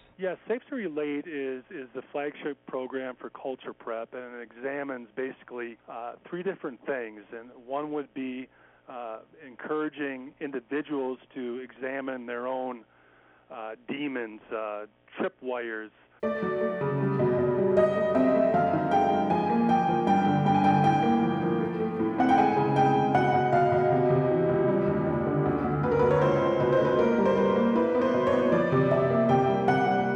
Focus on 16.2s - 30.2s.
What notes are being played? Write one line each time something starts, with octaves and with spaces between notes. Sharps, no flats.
A3 D5
F#3
A3
C#3
G3
B2
B2
G3
F#3 D#5
A3
C4 E5
A3
F#2 F5
D#3
G#3 G5
G#3
F3 G#5
A#3
F3 G5
F3
G2 G5
D3
G2 G5
G#5
D3 G5
A2 G5
A#3
F3
F3
A3
A3
A2
C4 F#5
G5
G#3 G#5
C#3
G#3 G5
C#3
B2 F#5
B2
B2 F5
B2
C3
C3
E3
C#2
G3
D#2
D#2
D3
D2
D2
D2 B4
A#4
D2 B4
C#5
C#2 C5
C#2
B2 B4
C5
A3
B4
A#3 A#4
G3
C5
G3 B4
A#3
E4 B4
B3
C5
B2
C#5
B3
F3 D5
C3
C3 E5
A#3
C3 G5
G3
C3 F#5
G3